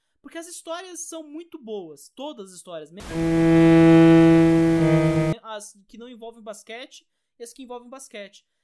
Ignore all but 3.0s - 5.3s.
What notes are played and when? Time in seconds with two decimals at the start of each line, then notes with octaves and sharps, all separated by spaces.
3.14 E3
4.79 D#3